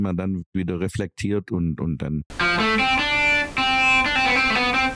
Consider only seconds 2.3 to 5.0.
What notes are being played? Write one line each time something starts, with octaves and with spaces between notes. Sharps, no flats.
F3
A3
C4
D4
C4
D4
C4
B3
C4
A3
B3
C4